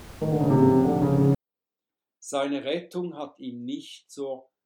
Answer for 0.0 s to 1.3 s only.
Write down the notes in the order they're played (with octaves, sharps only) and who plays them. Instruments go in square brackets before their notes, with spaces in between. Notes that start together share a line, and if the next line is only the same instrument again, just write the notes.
[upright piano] D#3
D3
C#3
[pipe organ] G#2 F3 A#3 [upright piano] C3
[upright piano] D3
C#3
C#3